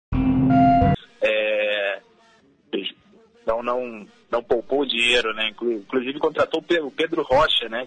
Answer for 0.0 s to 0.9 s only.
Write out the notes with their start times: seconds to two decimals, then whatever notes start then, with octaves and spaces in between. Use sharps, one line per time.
0.12 E1 C4
0.36 C#3
0.50 F5
0.81 F#2 D3 B4